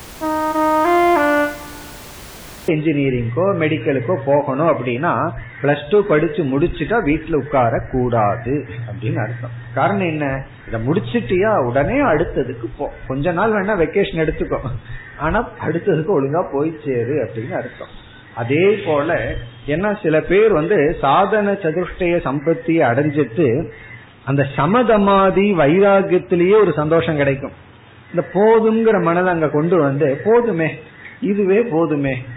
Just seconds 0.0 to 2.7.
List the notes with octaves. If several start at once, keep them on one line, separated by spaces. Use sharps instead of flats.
D#4
D#4
F4
D4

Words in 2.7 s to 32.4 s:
இன்ஜினியரிங்கோ மெடிக்கலுக்கோ போகணும் அப்படின்னா பிளஸ் டூ படிச்சு முடிச்சுட்டா வீட்டுல உட்கார கூடாது அப்படின்னு அர்த்தம். காரணம் என்ன? இத முடிச்சிட்டியா உடனே அடுத்ததுக்கு போ. கொஞ்ச நாள் வேணா வெக்கேஷன் எடுத்துக்கோ. ஆனா அடுத்ததுக்கு ஒழுங்கா போய் சேரு அப்படின்னு அர்த்தம். அதே போல ஏன்னா சில பேர் வந்து சாதன சதுஷ்டய சம்பத்தியை அடைஞ்சிட்டு அந்த சமதமாதி வைராகியத்திலேயே ஒரு சந்தோஷம் கிடைக்கும். இந்த போதுங்கிற மனதை அங்க கொண்டு வந்து போதுமே இதுவே போதுமே